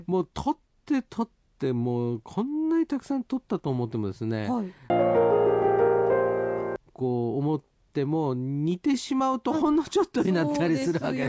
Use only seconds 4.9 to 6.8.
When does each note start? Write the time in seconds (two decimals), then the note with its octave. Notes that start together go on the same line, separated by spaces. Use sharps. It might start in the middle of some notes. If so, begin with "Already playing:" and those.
Already playing: A#1 A#2 F3 D#5 F5 G5
4.99 C#5
5.15 A#4
5.31 G#4
5.46 G4
5.62 G4
5.79 A#4
6.10 C5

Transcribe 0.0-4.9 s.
もう取って取って、もうこんなにたくさん取ったと思ってもですね、はい。